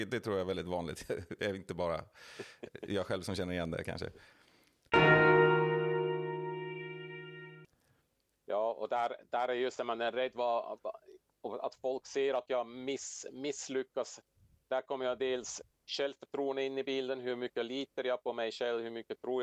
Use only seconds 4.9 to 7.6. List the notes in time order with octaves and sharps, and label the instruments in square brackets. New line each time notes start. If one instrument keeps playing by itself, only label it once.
[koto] D#3 F4 [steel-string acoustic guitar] F#4 D#5 [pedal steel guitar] A#4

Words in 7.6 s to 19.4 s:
Ja, och där, där är just när man är rädd vad- att folk ser att jag miss, misslyckas. Där kommer jag dels självförtroende in i bilden, hur mycket litar jag på mig själv, hur mycket tror